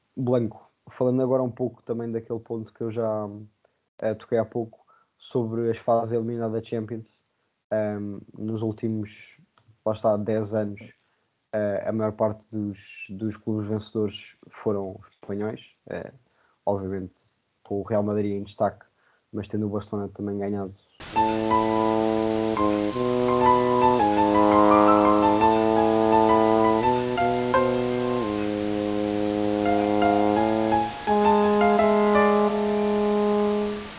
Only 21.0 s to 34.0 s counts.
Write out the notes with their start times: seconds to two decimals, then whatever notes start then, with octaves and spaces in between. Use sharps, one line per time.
21.15 A2 A5
21.51 B5
22.57 G#2 C6
22.93 B2
23.28 C6
23.41 A5
23.46 B5
23.82 A5
23.99 G#2 G#5
24.17 A5
24.34 B5
24.52 C6
24.71 D6
24.88 E6
25.05 C6
25.23 A5
25.41 A2 A5
25.77 G#5
26.12 A5
26.29 B5
26.64 B5
26.83 B2 A5
27.17 B2 F5
27.54 B2 C5
28.24 G#2
29.65 F5
30.02 F5
30.36 A2 G#5
30.72 G#5
31.07 G#3 G#5
31.25 A5
31.44 G#5
31.61 F5
31.79 G#3 E5
32.15 D5
32.50 G#3